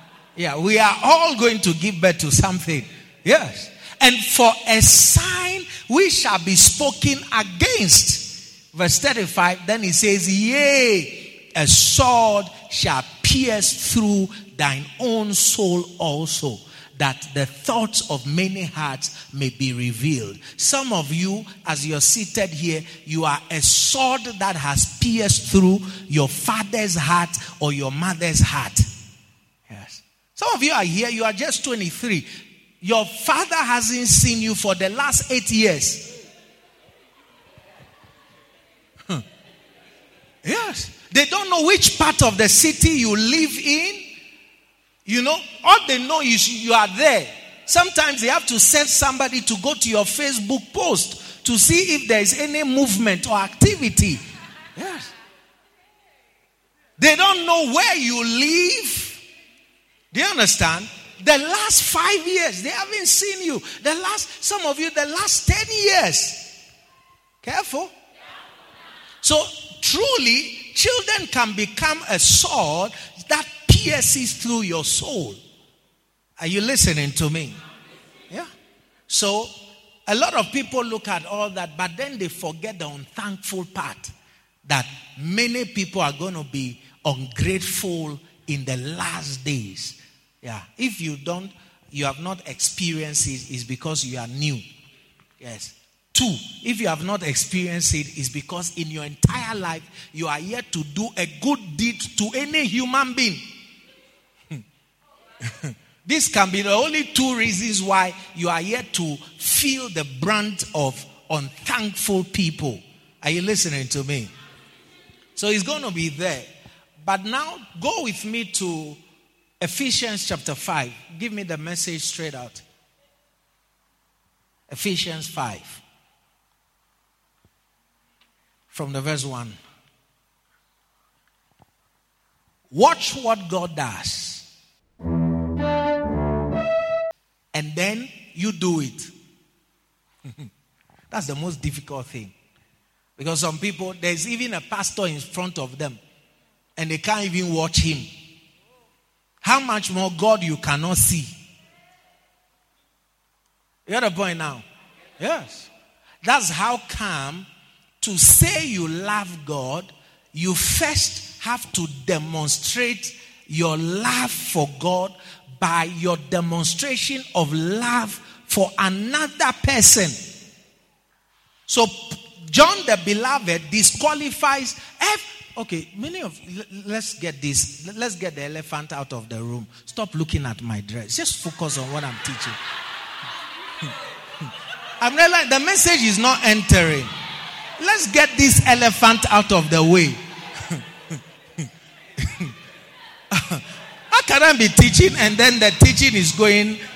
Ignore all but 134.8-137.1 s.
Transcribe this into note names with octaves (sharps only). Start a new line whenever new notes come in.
E2
D4
D2
E5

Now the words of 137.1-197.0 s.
and then you do it. That's the most difficult thing. Because some people, there's even a pastor in front of them, and they can't even watch him. How much more God you cannot see? You got a point now? Yes. That's how come to say you love God, you first have to demonstrate your love for God by your demonstration of love for another person. So, John the Beloved disqualifies. okay, many of let's get this. Let's get the elephant out of the room. Stop looking at my dress. Just focus on what I'm teaching. I'm realizing the message is not entering. Let's get this elephant out of the way. How can I be teaching and then the teaching is going